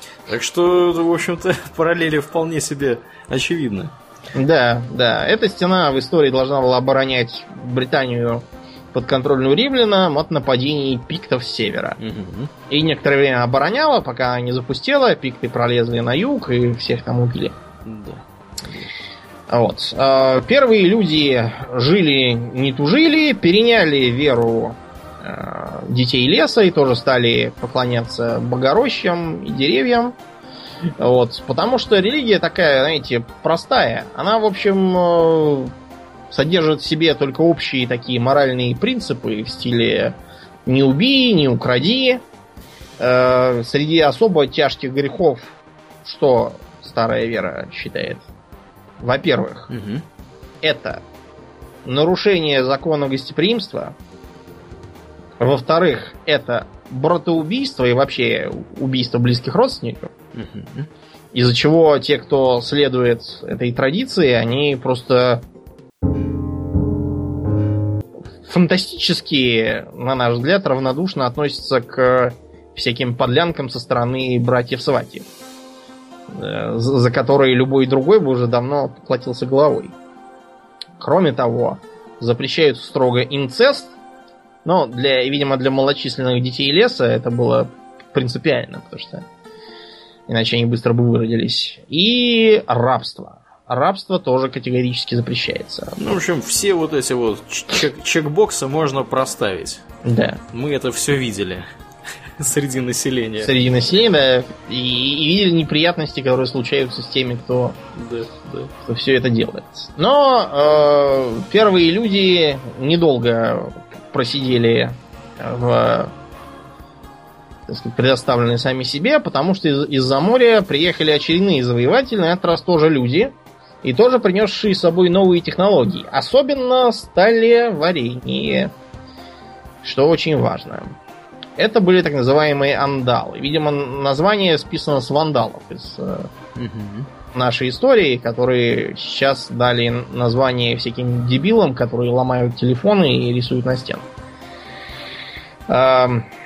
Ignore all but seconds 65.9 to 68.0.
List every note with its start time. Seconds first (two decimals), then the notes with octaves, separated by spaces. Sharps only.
66.02 F1 F2 D3 G#3
66.74 F1 F2 D3 G#3
67.45 G#2 G#3 C#4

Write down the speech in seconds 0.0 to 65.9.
Так что, в общем-то, параллели вполне себе очевидны. Да, да. Эта стена в истории должна была оборонять Британию подконтрольную римлянам от нападений пиктов с севера. Угу. И некоторое время обороняла, пока не запустила, пикты пролезли на юг и всех там убили. Да. Вот. А, первые люди жили, не тужили, переняли веру детей леса и тоже стали поклоняться богорощам и деревьям. Вот, потому что религия такая, знаете, простая. Она, в общем, э, содержит в себе только общие такие моральные принципы в стиле не убей, не укради. Э, среди особо тяжких грехов, что старая вера считает? Во-первых, угу. это нарушение закона гостеприимства, во-вторых, это братоубийство и вообще убийство близких родственников. Из-за чего те, кто следует этой традиции, они просто